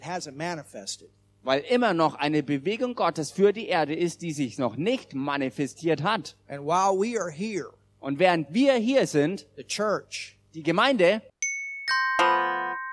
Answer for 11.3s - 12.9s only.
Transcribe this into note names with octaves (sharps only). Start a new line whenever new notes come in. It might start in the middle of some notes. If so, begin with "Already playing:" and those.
C#7
C6 G6 A#6
F3 A3 B3